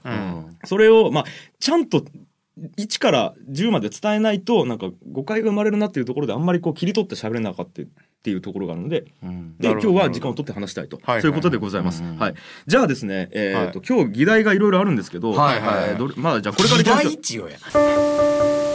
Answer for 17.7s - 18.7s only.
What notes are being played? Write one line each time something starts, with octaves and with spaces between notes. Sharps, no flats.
D4
D4
D4
D4